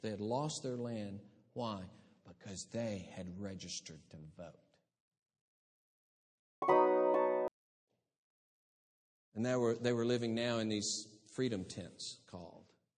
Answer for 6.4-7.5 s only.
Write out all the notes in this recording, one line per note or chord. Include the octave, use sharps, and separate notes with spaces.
C#6
F#3 B3 D#4 B5 D#6
A5 C#6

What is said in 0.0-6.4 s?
They had lost their land. Why? Because they had registered to vote.